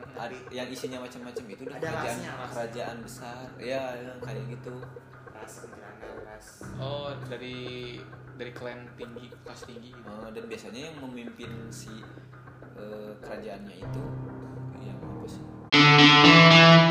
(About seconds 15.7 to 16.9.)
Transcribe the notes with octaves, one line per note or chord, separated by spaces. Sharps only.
D3
D3
E3
E3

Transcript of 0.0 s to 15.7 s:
Ada yang isinya macam-macam itu udah Ada kerajaan rasnya, kerajaan besar. Ya, kayak gitu. ras kuntilanak ras. Oh dari dari klan tinggi kelas tinggi gitu. Eh, dan biasanya yang memimpin si eh, kerajaannya itu yang apa sih